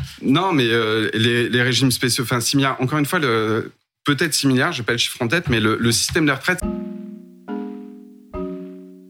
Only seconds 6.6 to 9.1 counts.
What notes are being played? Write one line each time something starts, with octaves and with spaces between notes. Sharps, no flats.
F#3 G#3 B3 F4
G#3 B3 D4 G#4
F3 F#3 C#4 F#4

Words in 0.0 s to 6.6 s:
Non, mais euh, les, les régimes spéciaux, enfin 6 milliards, encore une fois, le, peut-être 6 milliards, j'ai pas le chiffre en tête, mais le, le système de retraite,